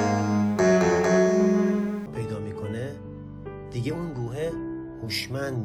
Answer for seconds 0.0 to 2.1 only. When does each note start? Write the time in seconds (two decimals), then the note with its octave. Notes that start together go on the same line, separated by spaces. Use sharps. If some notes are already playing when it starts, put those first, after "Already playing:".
Already playing: G#2 A#3
0.25 G#3
0.59 F#2 F#3
0.81 F2
1.04 F#2
1.26 G#3